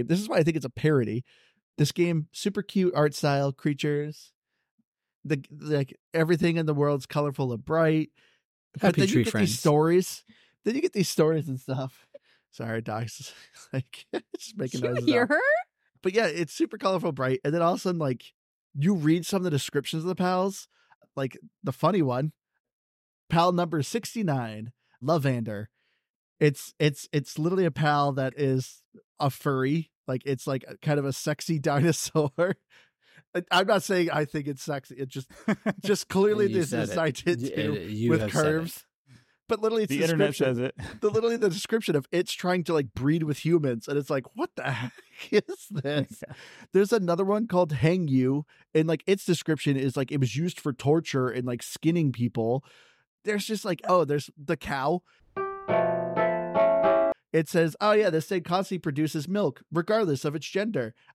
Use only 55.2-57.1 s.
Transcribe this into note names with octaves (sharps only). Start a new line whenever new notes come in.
G4
B2 F3 A3 B3
F3 A4 B4 E5
A3 C#4
C#4 E4 G4 G#4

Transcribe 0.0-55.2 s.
This is why I think it's a parody. This game, super cute art style, creatures, the like everything in the world's colorful and bright. but Happy then tree you get friends. these stories. Then you get these stories and stuff. Sorry, dogs. like just making you noises. hear out. her? But yeah, it's super colorful, bright, and then all of a sudden, like you read some of the descriptions of the pals, like the funny one, pal number sixty nine, Lovander. It's it's it's literally a pal that is a furry, like it's like a, kind of a sexy dinosaur. I- I'm not saying I think it's sexy. It just just clearly this is it. designed Y- uh, you with have said it. curves. But literally, it's the internet says it. the literally the description of it's trying to like breed with humans and it's like what the heck is this there's another one called Hangyu and like its description is like it was used for torture and like skinning people there's just like oh there's the cow